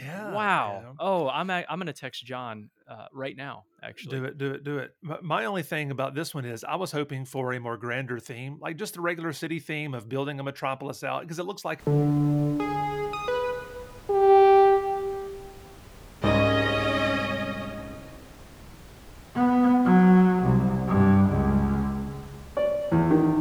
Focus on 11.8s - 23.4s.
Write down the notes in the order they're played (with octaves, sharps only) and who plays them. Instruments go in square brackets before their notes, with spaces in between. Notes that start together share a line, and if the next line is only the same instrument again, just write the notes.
[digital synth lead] D3
G#4
D#6
B4
[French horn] G4
[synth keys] C2 G#2 [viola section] C#4 D#5
[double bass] B3
F#3
C2
G2
C#2
[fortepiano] D5
E2
D#3